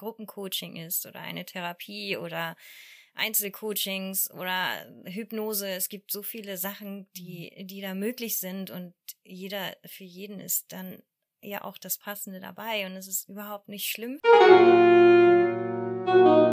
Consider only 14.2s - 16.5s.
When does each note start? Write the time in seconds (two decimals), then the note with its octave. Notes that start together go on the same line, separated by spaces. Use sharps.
14.24 A#4
14.33 G#4
14.40 F#4
14.49 A#2 F#3 F4
15.27 A#2 F#3
16.05 A#2 F#3 F#4
16.25 D#4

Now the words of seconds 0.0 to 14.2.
Gruppencoaching ist oder eine Therapie oder Einzelcoachings oder Hypnose. Es gibt so viele Sachen, die, die da möglich sind und jeder, für jeden ist dann ja auch das Passende dabei. Und es ist überhaupt nicht schlimm,